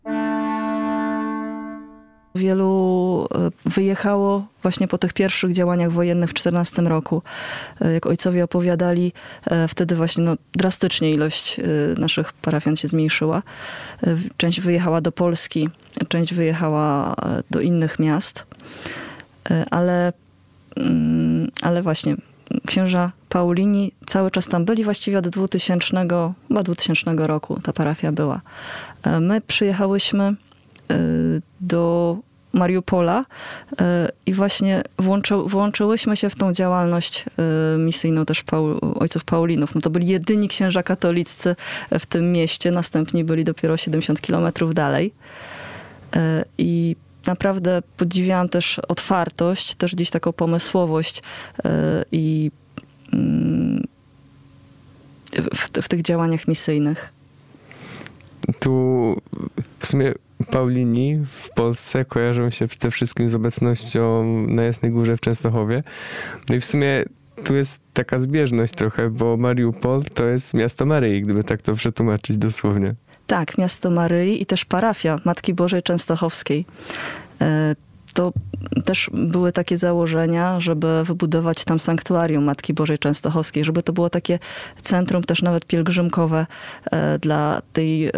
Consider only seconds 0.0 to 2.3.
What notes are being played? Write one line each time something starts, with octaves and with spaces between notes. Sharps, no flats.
A3 D4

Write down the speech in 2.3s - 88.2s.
wielu e, wyjechało właśnie po tych pierwszych działaniach wojennych w 14 roku. E, jak ojcowie opowiadali, e, wtedy właśnie no, drastycznie ilość naszych parafian się zmniejszyła. Część wyjechała do Polski, część wyjechała do innych miast. Ale, mm, ale właśnie księża Paulini cały czas tam byli, właściwie od 2000, chyba 2000 roku ta parafia była. My przyjechałyśmy do Mariupola y, i właśnie włączy, włączyłyśmy się w tą działalność y, misyjną też Paul, ojców Paulinów. No to byli jedyni księża katoliccy w tym mieście, następni byli dopiero 70 kilometrów dalej. I naprawdę podziwiałam też otwartość, też gdzieś taką pomysłowość i mm, w, w tych działaniach misyjnych. Tu w sumie Paulini w Polsce kojarzą się przede wszystkim z obecnością na Jasnej Górze w Częstochowie. No i w sumie tu jest taka zbieżność trochę, bo Mariupol to jest miasto Maryi, gdyby tak to przetłumaczyć dosłownie. Tak, miasto Maryi i też parafia Matki Bożej Częstochowskiej. E, to też były takie założenia, żeby wybudować tam sanktuarium Matki Bożej Częstochowskiej, żeby to było takie centrum też nawet pielgrzymkowe e, dla tej